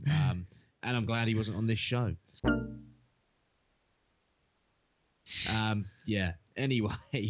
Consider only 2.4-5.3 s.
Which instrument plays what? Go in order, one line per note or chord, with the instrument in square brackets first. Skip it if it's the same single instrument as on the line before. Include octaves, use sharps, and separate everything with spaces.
[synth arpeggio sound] A#1 B2 A3 A#3 D4 F6